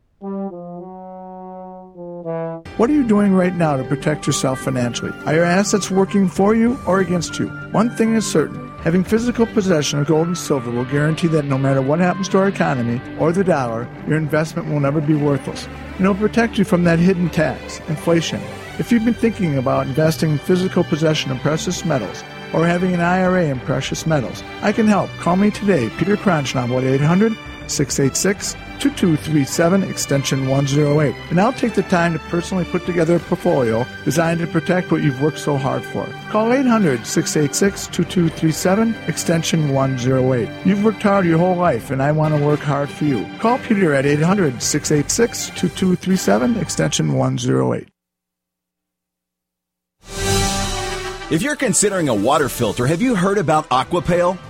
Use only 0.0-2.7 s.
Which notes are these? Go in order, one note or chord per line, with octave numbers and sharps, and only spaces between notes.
G3
F3
F#3
F3
E3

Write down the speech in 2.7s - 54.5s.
What are you doing right now to protect yourself financially? Are your assets working for you or against you? One thing is certain. Having physical possession of gold and silver will guarantee that no matter what happens to our economy or the dollar, your investment will never be worthless. And it'll protect you from that hidden tax, inflation. If you've been thinking about investing in physical possession of precious metals or having an IRA in precious metals, I can help. Call me today, Peter Cronschnabel at 800 686 2237 extension 108. And I'll take the time to personally put together a portfolio designed to protect what you've worked so hard for. Call 800 686 2237 extension 108. You've worked hard your whole life, and I want to work hard for you. Call Peter at 800 686 2237 extension 108. If you're considering a water filter, have you heard about AquaPail?